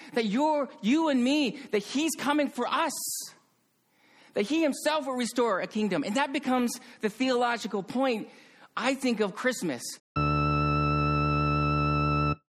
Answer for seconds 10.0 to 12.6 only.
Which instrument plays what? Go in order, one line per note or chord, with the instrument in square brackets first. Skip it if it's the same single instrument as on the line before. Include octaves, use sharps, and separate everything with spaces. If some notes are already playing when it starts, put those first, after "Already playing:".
[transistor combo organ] D2 E6